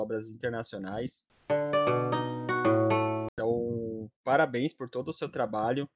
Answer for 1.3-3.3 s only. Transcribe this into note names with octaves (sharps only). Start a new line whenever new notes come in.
D3
D5
B2
D#4
F#4
A2
A3